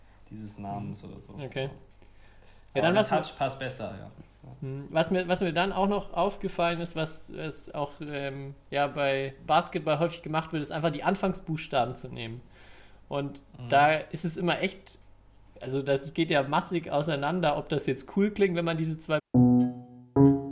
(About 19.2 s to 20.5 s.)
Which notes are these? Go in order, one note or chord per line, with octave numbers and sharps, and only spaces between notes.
B2
C#3